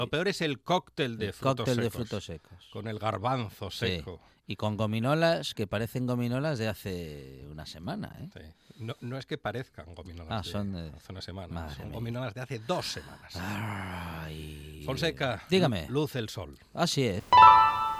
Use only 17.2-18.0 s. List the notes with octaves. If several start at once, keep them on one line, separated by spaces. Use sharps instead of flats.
A5 B5 D6 E6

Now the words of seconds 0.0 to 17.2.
Lo peor es el cóctel de el frutos cóctel de secos. frutos secos. Con el garbanzo Sí. Y con gominolas que parecen gominolas de hace una semana, ¿eh? Sí. No, no es que parezcan gominolas Ah, de son de- hace una semana. Madre son mía. gominolas de hace dos semanas. Ay. Fonseca, Dígame. luz el sol. Así es.